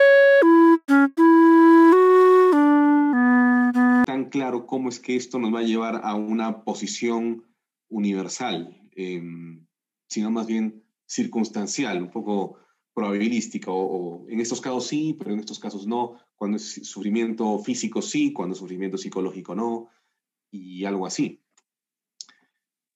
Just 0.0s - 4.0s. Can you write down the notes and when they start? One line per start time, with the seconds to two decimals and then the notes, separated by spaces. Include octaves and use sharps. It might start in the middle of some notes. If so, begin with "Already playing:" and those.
Already playing: C#5
0.42 E4
0.89 C#4
1.17 E4
1.92 F#4
2.53 D4
3.13 B3
3.74 B3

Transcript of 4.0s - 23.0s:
tan claro cómo es que esto nos va a llevar a una posición universal, em, sino más bien circunstancial, un poco probabilística, o, en estos casos sí, pero en estos casos no, cuando es sufrimiento físico sí, cuando es sufrimiento psicológico no, y algo así.